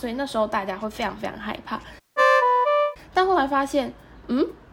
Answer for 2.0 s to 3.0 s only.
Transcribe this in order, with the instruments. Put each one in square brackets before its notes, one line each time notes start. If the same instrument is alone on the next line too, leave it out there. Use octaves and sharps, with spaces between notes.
[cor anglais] C5 [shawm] D5
[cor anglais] B4
D5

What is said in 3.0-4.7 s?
但后来发现，嗯。